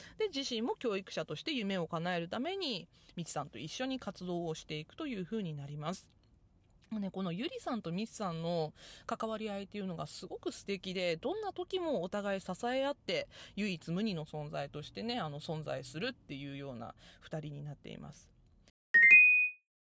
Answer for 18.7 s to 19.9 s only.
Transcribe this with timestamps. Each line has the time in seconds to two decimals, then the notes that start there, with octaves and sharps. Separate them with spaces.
18.94 A#6
19.03 C7
19.11 D#7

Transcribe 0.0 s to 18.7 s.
で、自身も教育者として夢を叶えるために、みちさんと一緒に活動をしていくというふうになります。ね、このゆりさんとミスさんの関わり合いっていうのがすごく素敵で、どんな時もお互い支え合って、唯一無二の存在としてね、あの、存在するっていうような二人になっています。